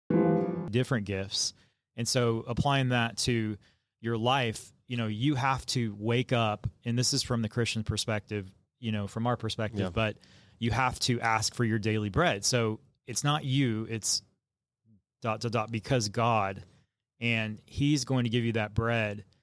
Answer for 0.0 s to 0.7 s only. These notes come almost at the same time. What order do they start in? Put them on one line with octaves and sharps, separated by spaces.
E3 F3 G3